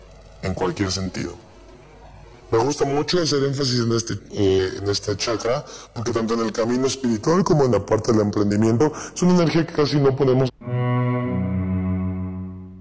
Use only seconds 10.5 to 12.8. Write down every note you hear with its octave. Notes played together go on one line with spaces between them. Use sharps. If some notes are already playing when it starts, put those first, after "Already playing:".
B2
F#2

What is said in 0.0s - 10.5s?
en cualquier sentido. Me gusta mucho hacer énfasis en este, eh, en este chakra, porque tanto en el camino espiritual como en la parte del emprendimiento es una energía que casi no ponemos